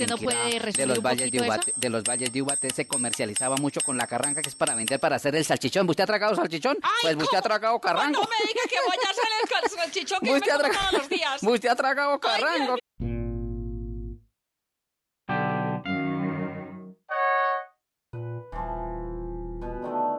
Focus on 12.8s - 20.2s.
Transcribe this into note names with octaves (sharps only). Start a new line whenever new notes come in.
G#1 A#2
B1 D3 G4
F#2 D#3 F5
C#5 D#5 F#5
A#2 B4
D#1 E3 F3
B2 B4
D3 D#3 A3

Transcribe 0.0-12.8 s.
Chiquinquirá, de los valles de de los valles de Ubaté se comercializaba mucho con la carranca que es para vender para hacer el salchichón. ¿Usted ha tragado salchichón? pues usted ha tragado carrango. No me diga que voy a hacer el salchichón que me tra- todos los días. usted ha tragado carrango,